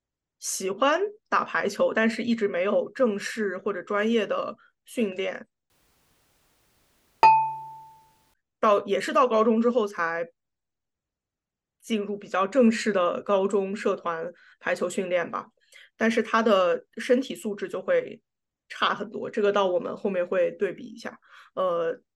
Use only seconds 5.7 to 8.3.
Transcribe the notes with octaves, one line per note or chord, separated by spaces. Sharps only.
A5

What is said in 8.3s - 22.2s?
到也是到高中之后才进入比较正式的高中社团排球训练吧，但是他的身体素质就会差很多。这个到我们后面会对比一下。呃